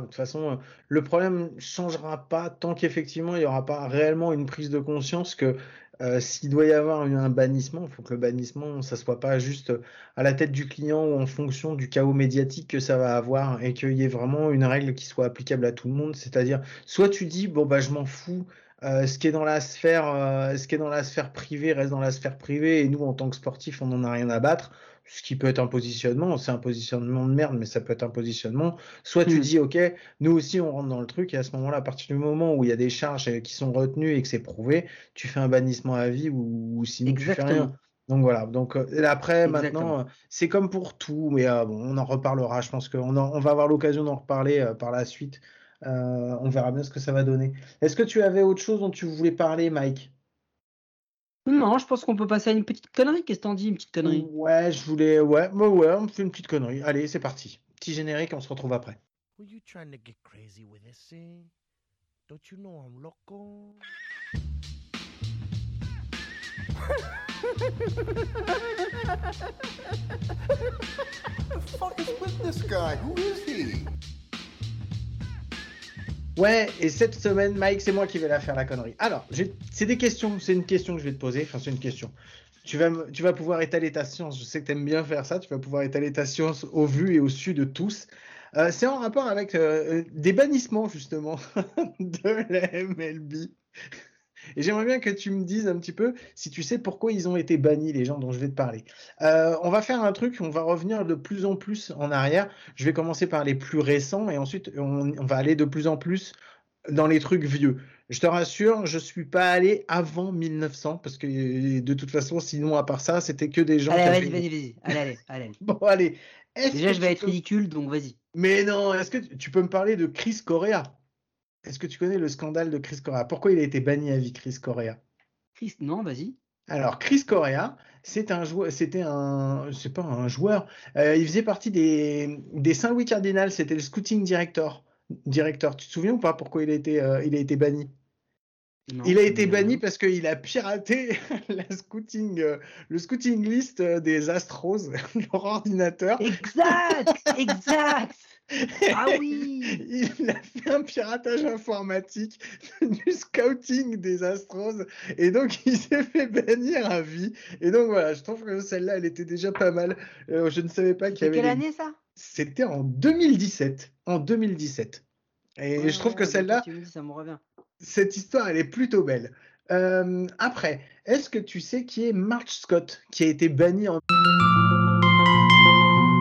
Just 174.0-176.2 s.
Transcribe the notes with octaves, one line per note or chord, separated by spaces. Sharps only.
F3 E6
F3 F6
A2 D6
A2
F3
F3
F3 C6
F3
B5
A#2
A#2 C6
F3
F3
B2